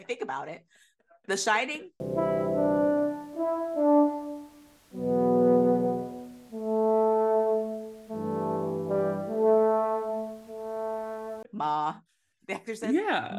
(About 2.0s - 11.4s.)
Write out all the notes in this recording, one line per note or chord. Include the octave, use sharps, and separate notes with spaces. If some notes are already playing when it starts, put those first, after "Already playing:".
Already playing: D2 C3 E3 G3
E4
D4
E4
D4
E2 B2 F#3 B3
A3
G2 E3 G3 A3
G3
A3
A3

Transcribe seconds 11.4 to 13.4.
Ma. The Exorcist, Yeah.